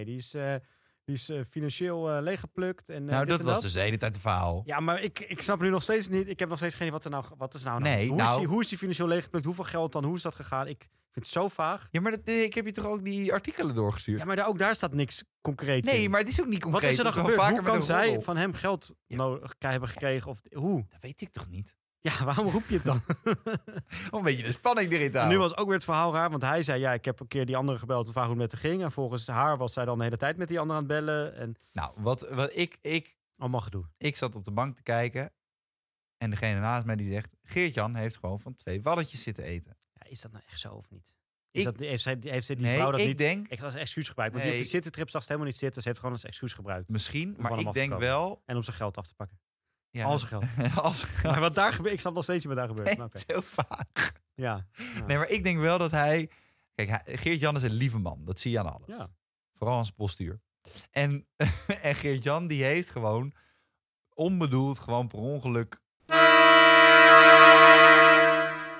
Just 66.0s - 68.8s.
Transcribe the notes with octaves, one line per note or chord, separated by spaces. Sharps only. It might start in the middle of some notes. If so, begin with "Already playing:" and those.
D#3 E4